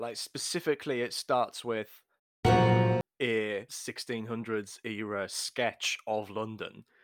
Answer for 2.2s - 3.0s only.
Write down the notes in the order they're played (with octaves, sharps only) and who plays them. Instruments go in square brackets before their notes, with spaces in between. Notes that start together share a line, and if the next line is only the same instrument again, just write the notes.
[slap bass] A#2 F#3 [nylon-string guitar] F3 F#4 A#4 [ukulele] F#5